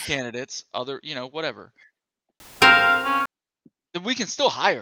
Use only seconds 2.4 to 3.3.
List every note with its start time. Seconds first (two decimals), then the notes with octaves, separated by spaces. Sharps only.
2.62 C4 A#4 C5 F5
3.05 C#4